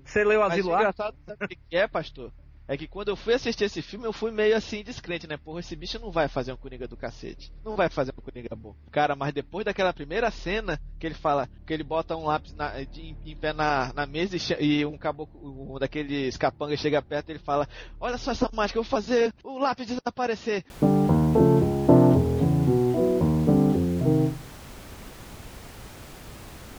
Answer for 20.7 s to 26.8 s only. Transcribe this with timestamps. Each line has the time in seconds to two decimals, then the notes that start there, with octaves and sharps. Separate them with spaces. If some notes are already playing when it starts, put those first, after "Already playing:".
20.82 D3 G3
21.09 D#2
21.35 C#3 F3 A3
21.61 C#2
21.88 C3 F3 A#3 D4
22.15 E1
22.41 E2 C#3
22.67 B2
22.94 F#3 B3 E4
23.21 D#2
23.47 D3 G3 C4
23.75 F2
24.01 C3 D#3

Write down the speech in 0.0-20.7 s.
Você leu Mas o Asilo lá? engraçado, sabe o que é, pastor? É que quando eu fui assistir esse filme, eu fui meio assim descrente, né? Porra, esse bicho não vai fazer um Coringa do cacete. Não vai fazer um Coringa bom. Cara, mas depois daquela primeira cena que ele fala que ele bota um lápis na- de- em, em pé na, na mesa e, e um caboclo, um daqueles capangas chega perto e ele fala: Olha só essa mágica, eu vou fazer o lápis desaparecer.